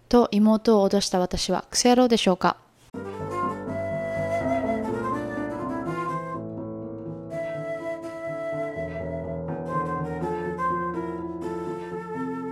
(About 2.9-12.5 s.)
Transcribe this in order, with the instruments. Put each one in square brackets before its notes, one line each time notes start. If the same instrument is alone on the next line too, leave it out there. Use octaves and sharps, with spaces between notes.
[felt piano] G2 [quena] A#4
[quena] G4
A4
[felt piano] G1
[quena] F4
[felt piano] G2
[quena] A4
[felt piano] G2 [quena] E5
[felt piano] G1
G1
C2
A3
[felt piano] A#2 [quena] A4
[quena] A#4
C5
[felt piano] D4 [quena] D5
[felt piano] D4
[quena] E4
[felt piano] C2 [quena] F4
[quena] E4
[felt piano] E3 [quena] F4
[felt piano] E3 [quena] C5
[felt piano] A2
A2
A#3
E3
[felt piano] D3 [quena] E5
[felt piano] D3
E4
[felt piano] E4 [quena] E5
[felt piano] D3
D3
E1
E1
E1
E2
[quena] C5
[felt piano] D3
[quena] C5
[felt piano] D3
[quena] A#4
[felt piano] F3 [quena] A4
[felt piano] F3
[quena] C5
[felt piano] F3
[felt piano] E4 [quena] A#4
[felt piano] E4
[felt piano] F3 [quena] A4
[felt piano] F3
F3
C3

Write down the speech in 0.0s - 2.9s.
と妹を脅した私はクソ野郎でしょうか？